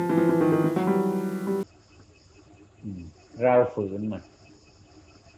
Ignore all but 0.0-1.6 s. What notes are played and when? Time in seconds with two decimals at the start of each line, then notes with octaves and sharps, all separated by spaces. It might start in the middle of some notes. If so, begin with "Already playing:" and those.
Already playing: F3
0.10 E3
0.17 F3
0.29 E3
0.41 D#3
0.52 D#3
0.64 E3
0.76 F#3
0.87 G3
1.47 G3